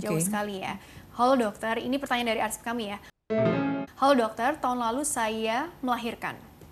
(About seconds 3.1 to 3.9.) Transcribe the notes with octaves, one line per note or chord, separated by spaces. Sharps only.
A3
C3
F3
C#4